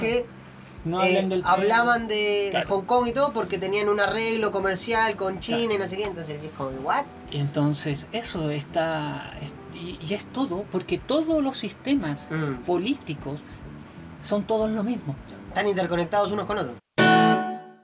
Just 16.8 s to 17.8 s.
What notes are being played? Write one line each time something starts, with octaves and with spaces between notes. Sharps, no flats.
E3 A3 D4 F#4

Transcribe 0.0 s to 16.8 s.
que No eh, del hablaban de, de Claro. Hong Kong y todo porque tenían un arreglo comercial con China y no sé qué. Entonces es como, ¿what? Entonces, eso está. es- y, y es todo, porque todos los sistemas Mm, políticos son todos lo mismo. están interconectados unos con otros.